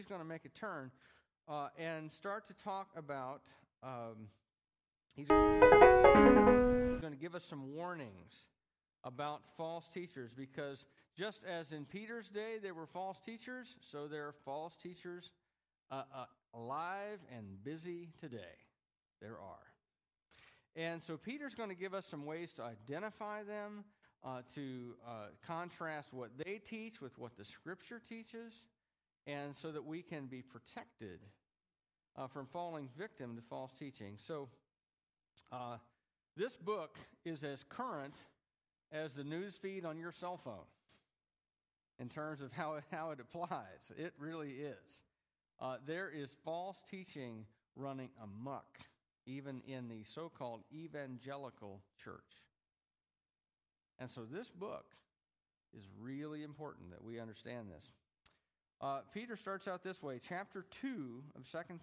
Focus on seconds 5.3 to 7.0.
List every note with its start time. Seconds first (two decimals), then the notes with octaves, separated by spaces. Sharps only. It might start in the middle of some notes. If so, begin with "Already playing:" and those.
Already playing: D#4 G#4
5.62 B4
5.72 G#4
5.81 F#4 B4
6.04 G#4 C#5
6.15 G#3 C#4
6.26 B3
6.36 G#3
6.47 B3